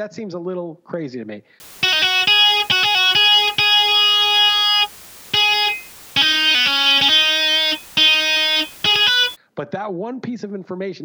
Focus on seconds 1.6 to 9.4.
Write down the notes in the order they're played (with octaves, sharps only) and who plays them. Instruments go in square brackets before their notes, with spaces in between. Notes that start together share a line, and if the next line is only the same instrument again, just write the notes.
[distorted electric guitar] F#4
D#4
F#4
G#4
F#4
G#4
F#4
G#4
G#4
G#4
C#4
D#4
B3
C#4
C#4
D#4
D#4
G#4
G#4
B4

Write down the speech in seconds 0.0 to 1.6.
That seems a little crazy to me.